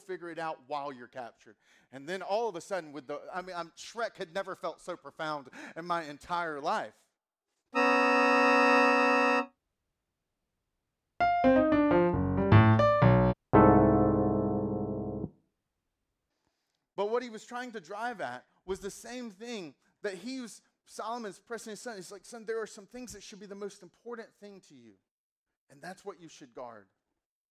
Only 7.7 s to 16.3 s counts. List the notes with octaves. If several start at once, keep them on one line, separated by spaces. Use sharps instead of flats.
B3 C#4 A#5 D#6 E6
F5
C4
D#4
D4
F3
F#1
G3
A2
D5
B1
C2 G#2 A3 A4 F#5